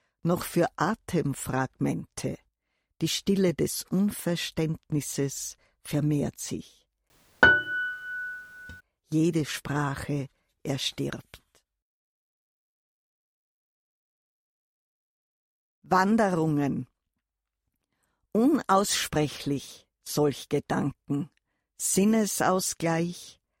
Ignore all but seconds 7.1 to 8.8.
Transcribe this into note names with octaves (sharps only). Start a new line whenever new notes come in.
F#6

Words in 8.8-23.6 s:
Jede Sprache erstirbt. Wanderungen. Unaussprechlich solch Gedanken, Sinnesausgleich,